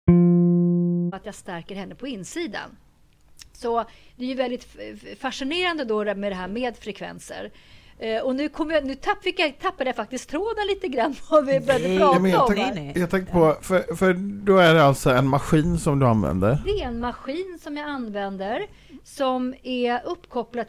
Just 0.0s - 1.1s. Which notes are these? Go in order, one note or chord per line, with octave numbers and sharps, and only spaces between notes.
F3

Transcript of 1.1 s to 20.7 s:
att jag stärker henne på insidan. Så det är ju väldigt fascinerande då med det här med frekvenser. Eh, och nu, kom jag, nu tapp, fick jag, tappade jag faktiskt tråden lite grann vad vi började nej, prata jag om. Tänkte, jag tänkte på, för, för då är det alltså en maskin som du använder? Det är en maskin som jag använder som är uppkopplad